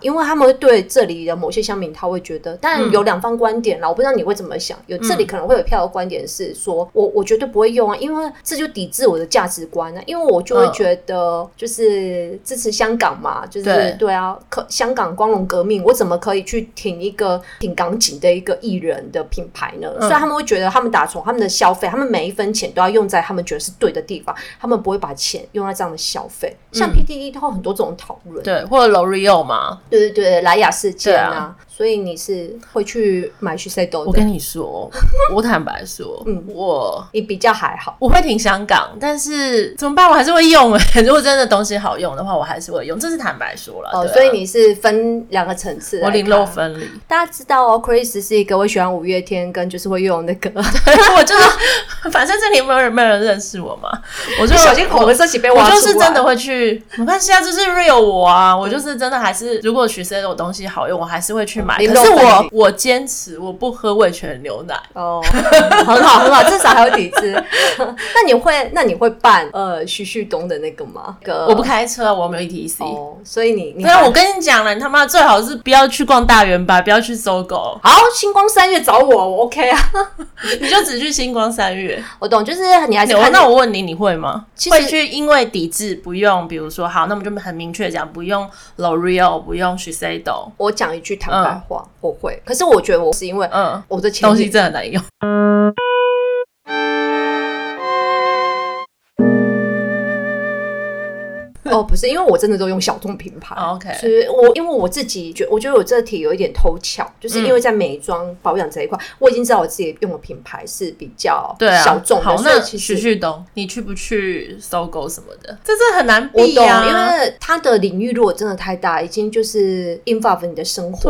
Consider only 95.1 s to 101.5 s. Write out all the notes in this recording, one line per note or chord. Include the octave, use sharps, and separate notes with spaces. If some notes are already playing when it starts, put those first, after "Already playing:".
G#3
B4
D4 A4 G5
D#5 G5
F#4 C5 C6
B2 G#3 A#3 D5